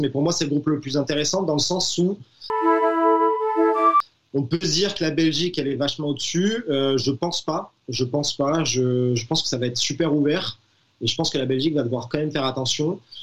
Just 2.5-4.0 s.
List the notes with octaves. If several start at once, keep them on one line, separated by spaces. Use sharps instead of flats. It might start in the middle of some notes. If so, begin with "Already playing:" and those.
Already playing: A4 B5
E4
E4
A4
A4
A4
E4
E4 D6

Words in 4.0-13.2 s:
on peut dire que la Belgique, elle est vachement au-dessus. je pense pas. Je pense pas. Je, je pense que ça va être super ouvert. Et je pense que la Belgique va devoir quand même faire attention.